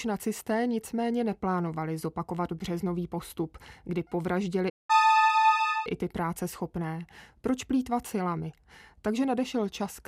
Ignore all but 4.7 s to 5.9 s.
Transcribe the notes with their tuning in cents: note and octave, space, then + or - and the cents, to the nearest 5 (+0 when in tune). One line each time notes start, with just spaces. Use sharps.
A5 +0 D#6 +0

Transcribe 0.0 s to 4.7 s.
nacisté nicméně neplánovali zopakovat březnový postup, kdy povraždili